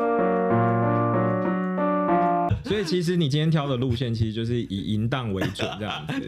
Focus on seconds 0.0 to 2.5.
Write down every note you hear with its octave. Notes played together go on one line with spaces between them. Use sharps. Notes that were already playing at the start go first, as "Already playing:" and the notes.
Already playing: A#3 D4
F#3
A#2
D4
F#3
F#3
D4
F3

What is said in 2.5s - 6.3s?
所以其实你今天挑的路线，其实就是以淫荡为主这样子。